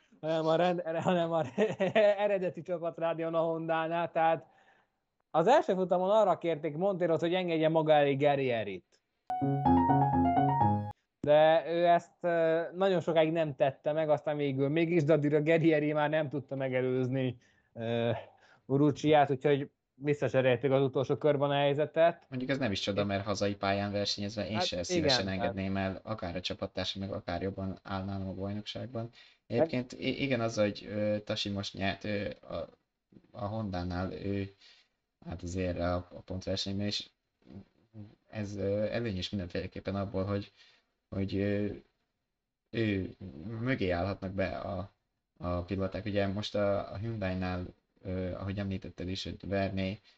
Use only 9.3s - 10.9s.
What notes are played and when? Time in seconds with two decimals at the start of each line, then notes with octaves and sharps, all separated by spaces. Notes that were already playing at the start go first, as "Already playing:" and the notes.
Already playing: F#5
9.41 C#3
9.65 F2 G#5
9.77 A#5
9.89 C#3 F#5
10.01 G#5
10.12 F2 G#5
10.25 F5
10.36 C#3 F#5
10.48 A#5
10.61 G#2 G#5